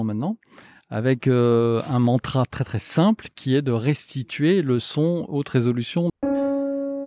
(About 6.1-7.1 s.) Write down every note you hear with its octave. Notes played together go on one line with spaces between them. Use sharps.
C#4